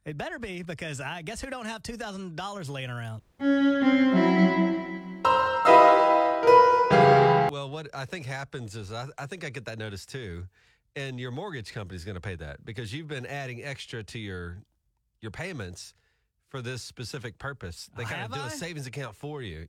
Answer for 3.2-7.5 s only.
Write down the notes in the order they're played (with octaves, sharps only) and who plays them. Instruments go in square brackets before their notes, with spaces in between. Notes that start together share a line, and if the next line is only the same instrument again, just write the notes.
[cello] C#4
C4
F#3 E4
[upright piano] C5 A#5 C6 E6
E4 G4 B4 D#5 F5 E6
A#4 B4
C#2 E3 G4 G#4 F5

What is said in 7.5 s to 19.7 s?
Well, what I think happens is I, I think I get that notice too, and your mortgage company is going to pay that because you've been adding extra to your your payments for this specific purpose. They Oh, kind have of do I? a savings account for you.